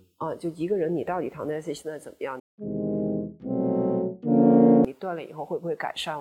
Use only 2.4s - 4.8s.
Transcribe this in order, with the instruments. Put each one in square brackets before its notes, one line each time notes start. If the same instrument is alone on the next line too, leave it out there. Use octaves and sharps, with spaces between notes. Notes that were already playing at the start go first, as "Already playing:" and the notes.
[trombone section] E2 C3 D#3 G#3
C2 B2 F#3 A3 C4
D3 F3 A#3 C#4